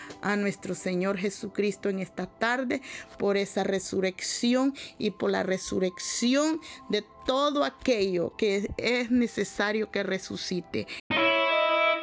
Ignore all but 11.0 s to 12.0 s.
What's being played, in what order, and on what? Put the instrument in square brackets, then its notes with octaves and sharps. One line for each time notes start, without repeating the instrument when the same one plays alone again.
[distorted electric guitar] D#4
[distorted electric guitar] E4 [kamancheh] C#5
[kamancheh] D#5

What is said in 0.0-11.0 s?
a nuestro Señor Jesucristo en esta tarde por esa resurrección y por la resurrección de todo aquello que es necesario que resucite,